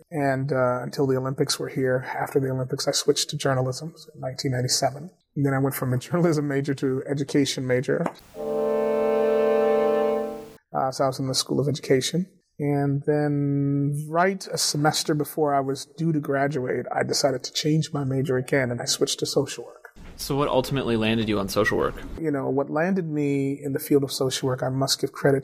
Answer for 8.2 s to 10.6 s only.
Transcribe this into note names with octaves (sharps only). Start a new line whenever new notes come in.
D#3 A3 C4 A4 D5